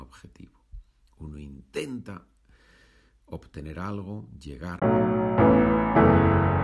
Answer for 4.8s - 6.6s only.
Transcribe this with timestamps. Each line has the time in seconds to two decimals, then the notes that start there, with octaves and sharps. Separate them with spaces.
4.82 B1 A2 F#3
5.38 A1 A2 E3 B3
5.95 F#1 E2 E3 A3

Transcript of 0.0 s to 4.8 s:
objetivo. Uno intenta obtener algo, llegar